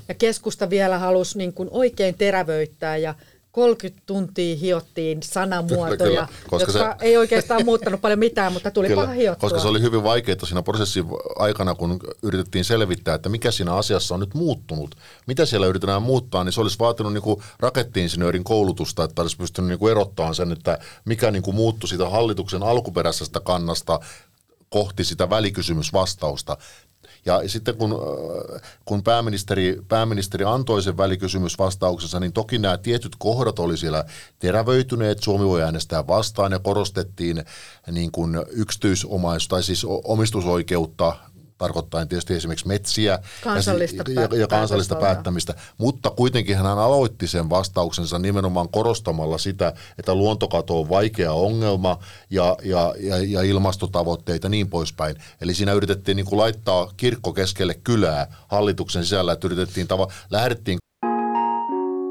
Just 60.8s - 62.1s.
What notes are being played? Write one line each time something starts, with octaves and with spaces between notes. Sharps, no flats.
A#3 F4 G#4 G#5
G#5
A#5
C#4 F#4